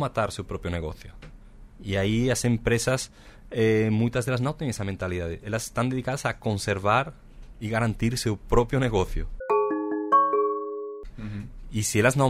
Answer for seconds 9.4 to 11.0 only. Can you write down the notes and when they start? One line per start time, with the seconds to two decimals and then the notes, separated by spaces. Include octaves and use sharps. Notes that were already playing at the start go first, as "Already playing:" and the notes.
Already playing: C5
9.50 G#4 A5
9.71 D#4
9.92 D#4
10.12 C#5 C#6
10.33 G#4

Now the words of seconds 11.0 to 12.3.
Uhum. E se elas não